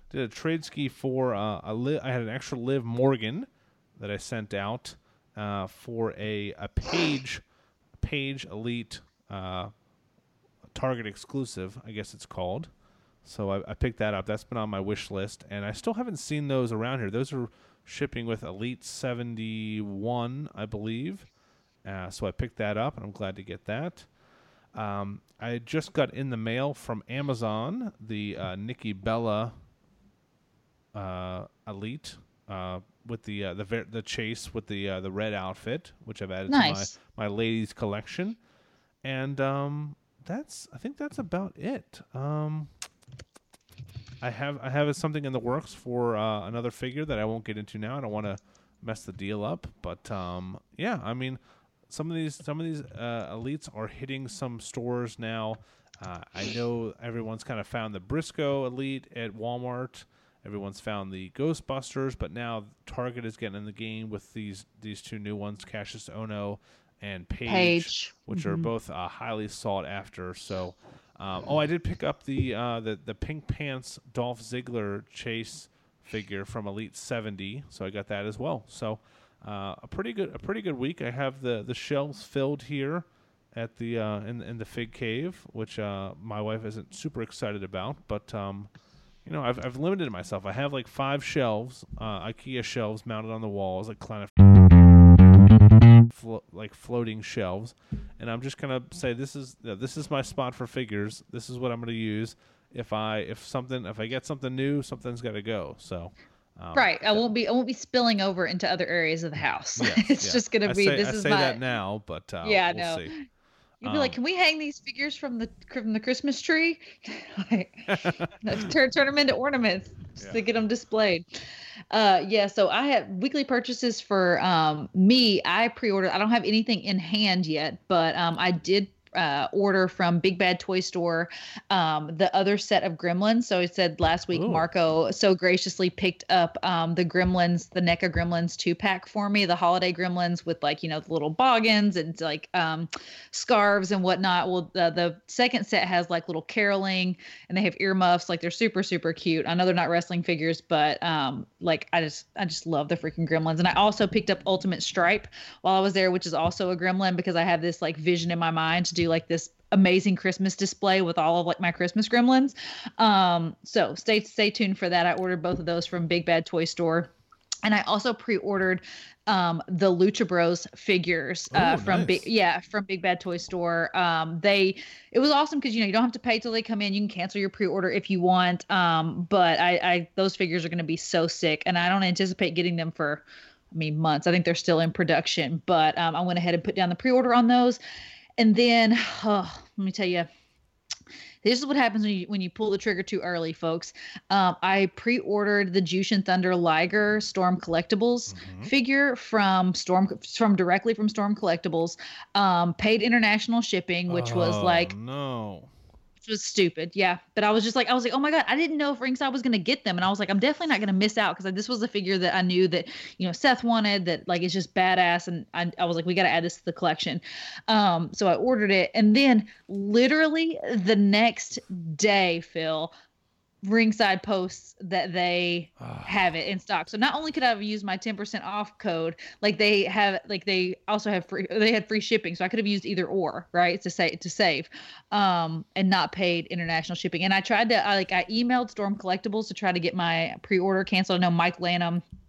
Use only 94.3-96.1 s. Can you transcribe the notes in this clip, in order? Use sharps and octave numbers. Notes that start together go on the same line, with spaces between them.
G2
F#2
F2
F#2
G2
A2
G#2
A2
A#2